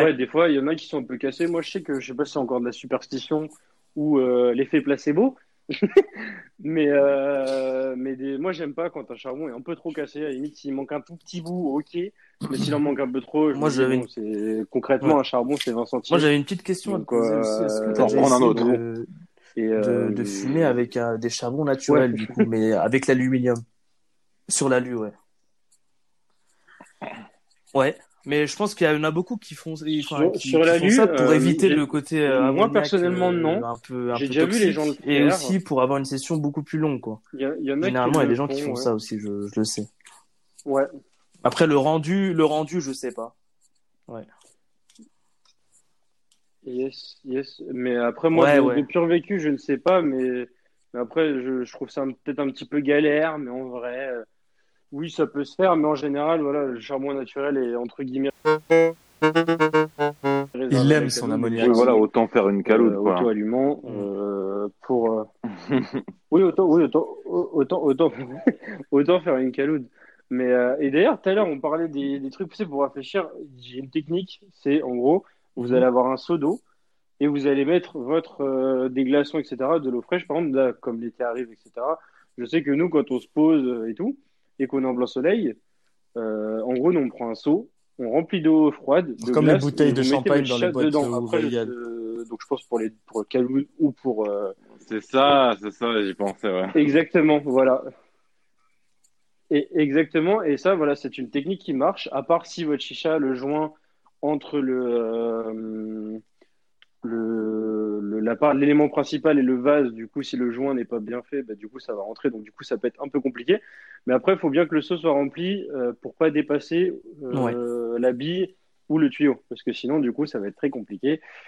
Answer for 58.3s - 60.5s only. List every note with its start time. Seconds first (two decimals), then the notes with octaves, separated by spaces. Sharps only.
58.46 D#3
58.71 E3
59.23 D#3
59.35 E3
59.48 E3
59.60 D#3
59.74 D#3
59.99 D3
60.24 C#3